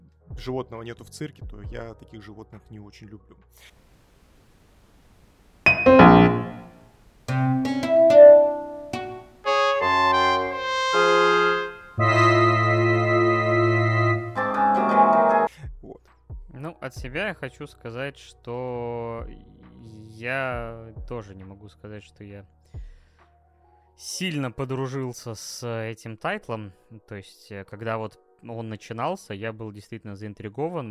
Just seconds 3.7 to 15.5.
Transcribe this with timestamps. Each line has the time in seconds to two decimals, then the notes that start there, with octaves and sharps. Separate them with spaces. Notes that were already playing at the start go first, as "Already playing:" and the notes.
5.66 D#7
5.86 C4
5.99 A#1
7.28 C3
7.65 C#4
7.83 E4
8.10 D4
8.93 F#4
9.46 G#4 C#5
9.81 F#2 A5 C6
10.13 G5
10.51 C5
10.94 F3 G#4 F6
11.97 A2 F4 D#5 E6 B6 C7
14.35 G#2 C4 A5 D6
14.54 C#3
14.74 C3 F#3 A#3
14.89 E3 F#3 G#3 D#4
15.13 D#3
15.29 G#4 A4